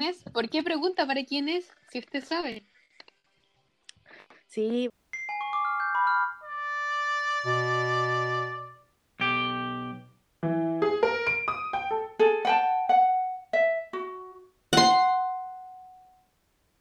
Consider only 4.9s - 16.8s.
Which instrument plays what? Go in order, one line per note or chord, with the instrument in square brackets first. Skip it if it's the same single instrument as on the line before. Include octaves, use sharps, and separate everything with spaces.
[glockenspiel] C7
G#5
C#6
D6
F6
G6
B5
F6
[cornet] D5
[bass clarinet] B2
[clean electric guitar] B1 G4
[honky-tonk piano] E3
G#4
A#4
D7
D#6
G5
A4
[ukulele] G#4 A4
F#5 G5 A5
F#5
E5
F#4
[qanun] F#5 C6